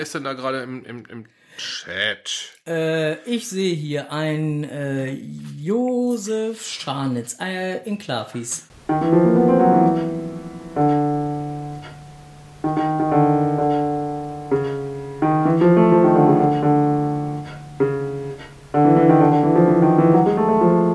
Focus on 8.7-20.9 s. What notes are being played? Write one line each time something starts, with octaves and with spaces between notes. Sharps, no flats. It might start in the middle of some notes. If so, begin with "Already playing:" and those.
D#3
E3
F3
A#3
B3
C4
F#3
E3
D3
D#3
D#3
D#3
D3
D3
C#3
D#3
E3
F3
A3
F3
D#3
D3
C#3
D3
D3
C#3
D3
E3
E3
D#3
D3
D3
E3
F3
E3
D#3
E3
F#3
G#3
A3
A3
F3